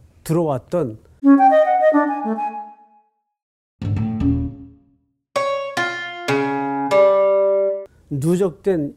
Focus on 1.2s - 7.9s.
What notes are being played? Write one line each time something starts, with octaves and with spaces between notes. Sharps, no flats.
C#4
G5
D#5
F#5
D#5
D4
G#5
A3
G#5
G#2 D3
A2
D#1 C#3
C#5
F4
C#3
G3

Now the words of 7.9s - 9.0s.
누적된